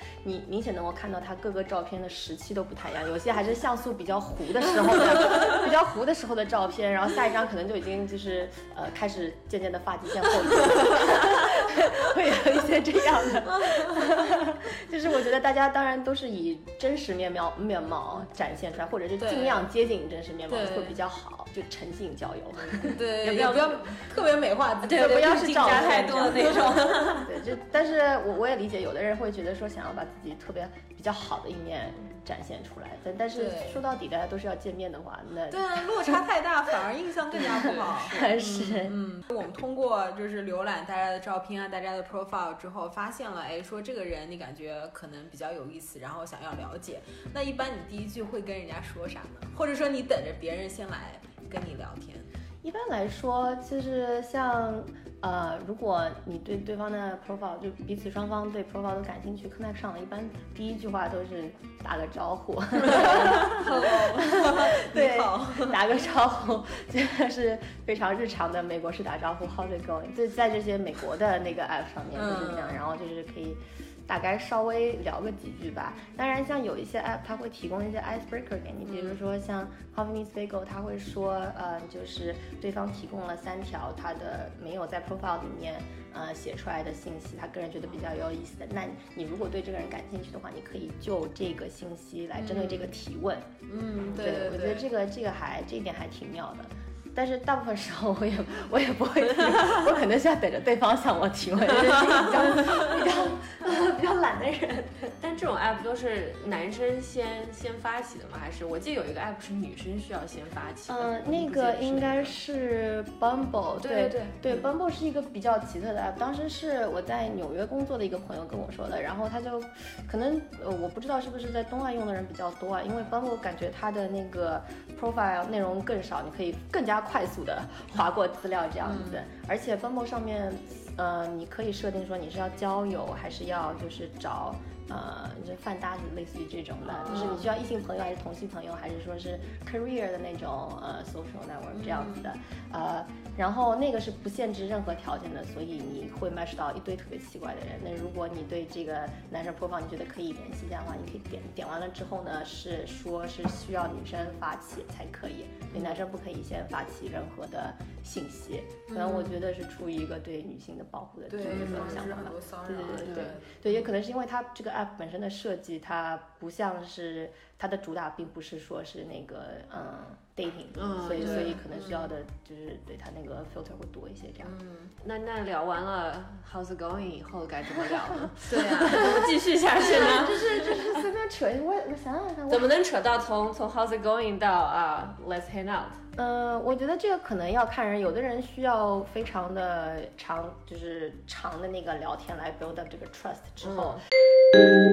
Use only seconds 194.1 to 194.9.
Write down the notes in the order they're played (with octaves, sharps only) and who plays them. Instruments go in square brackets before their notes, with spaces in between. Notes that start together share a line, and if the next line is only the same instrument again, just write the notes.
[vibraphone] C5
[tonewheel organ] G3 D#4 G4 [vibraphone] G#4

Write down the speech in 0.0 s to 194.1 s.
你明显能够看到他各个照片的时期都不太一样，有些还是像素比较糊的时候的， 比较糊的时候的照片，然后下一张可能就已经就是呃开始渐渐的发际线后移，会有一些这样的。就是我觉得大家当然都是以真实面貌面貌展现出来，或者是尽。量接近真实面貌会比较好，就诚信交友。对， 也不要特别美化，对，不要是照太多的那 种。对，就但是我我也理解，有的人会觉得说想要把自己特别比较好的一面。展现出来，但但是说到底，大家都是要见面的话，那对啊，落差太大， 反而印象更加不好。是，嗯，我们通过就是浏览大家的照片啊，大家的 profile 之后，发现了，哎，说这个人你感觉可能比较有意思，然后想要了解，那一般你第一句会跟人家说啥呢？或者说你等着别人先来跟你聊天？一般来说，就是像 呃，如果你对对方的 profile 就彼此双方对 profile 都感兴趣，connect 上了，一般 第一句话都是打个招呼，对，打个招呼，真 的是非常日常的美国式打招呼，How's it going？就在这些美国的那个 app 上面就是这样，然后就是可以。大概稍微聊个几句吧。当然，像有一些 app，它会提供一些 icebreaker 给你，比如说像 h o v e n i s Bagel，他会说，呃，就是对方提供了三条他的没有在 profile 里面 呃写出来的信息，他个人觉得比较有意思的。那你如果对这个人感兴趣的话，你可以就这个信息来针对这个提问。嗯，对，我觉得这个这个还这一点还挺妙的。但是大部分时候我也我也不会提，我可能是要等着对方向我提问，就是比较比较。比较懒的人，但这种 app 都是男生先先发起的吗？还是我记得有一个 app 是女生需要先发起？嗯，那个应该是 Bumble。对对对，Bumble 是一个比较奇特的 app。当时是我在纽约工作的一个朋友跟我说的，然后他就 可能呃我不知道是不是在东岸用的人比较多啊，因为 Bumble 感觉它的那个 profile 内容更少，你可以更加快速的 划过资料这样子，而且 Bumble 上面。呃，你可以设定说你是要交友，还是要就是找。呃，就饭搭子类似于这种的，就是你需要异性朋友还是同性朋友，还是说是 career 的那种 呃 social network 这样子的，呃，然后那个是不限制任何条件的，所以你会 match 到一堆特别奇怪的人。那如果你对这个男生 profile 你觉得可以联系一下的话，你可以点点完了之后呢，是说是需要女生发起才可以，对男生不可以先发起任何的信息。可能我觉得是出于一个对女性的保护的这个想法吧。对对对对 对，也可能是因为它这个 app。本身的设计，它不像是它的主打，并不是说是那个嗯 dating，所以所以可能需要的就是对它那个 filter 会多一些这样。嗯，那那聊完了 how's going 以后该怎么聊呢？对啊，怎么继续下去呢？就是就是随便扯，我我想想看，怎么能扯到从从 how's going 到啊 let's hang out？呃，我觉得这个可能要看人，有的人需要非常的长，就是长的那个聊天来 build up 这个 trust 之后，